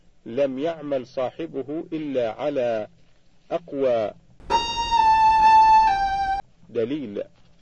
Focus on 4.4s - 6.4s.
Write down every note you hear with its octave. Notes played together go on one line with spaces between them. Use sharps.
A#5
A5
A5
G5